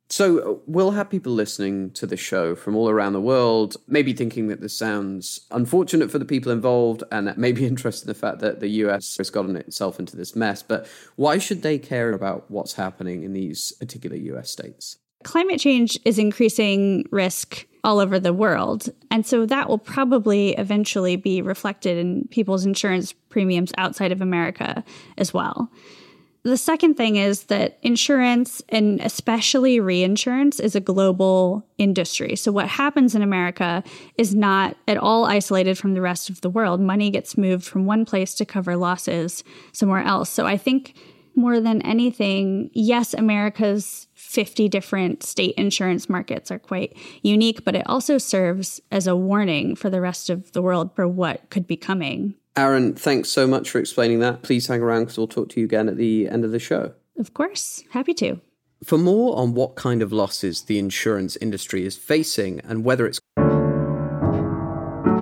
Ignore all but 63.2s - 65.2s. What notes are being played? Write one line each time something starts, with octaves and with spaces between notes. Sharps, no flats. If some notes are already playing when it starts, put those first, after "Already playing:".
D#2 D3 F3 A3 C#4
G#1 F#2 C#3 E3
A2 F#3 A3